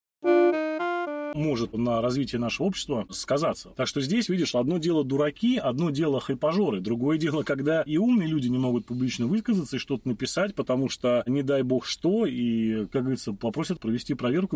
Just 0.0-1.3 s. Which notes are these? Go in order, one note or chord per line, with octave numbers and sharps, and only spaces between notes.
D4 F4
D#4
F4
D4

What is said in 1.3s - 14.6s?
может на развитие нашего общества сказаться. Так что здесь, видишь, одно дело дураки, одно дело хайпажоры, другое дело, когда и умные люди не могут публично высказаться и что-то написать, потому что не дай бог что, и, как говорится, попросят провести проверку